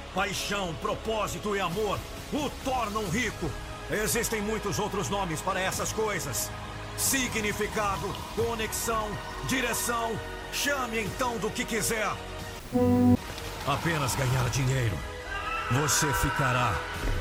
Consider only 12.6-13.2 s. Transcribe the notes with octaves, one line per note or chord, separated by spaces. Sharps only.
G2 B3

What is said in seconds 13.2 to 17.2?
Apenas ganhar dinheiro. Você ficará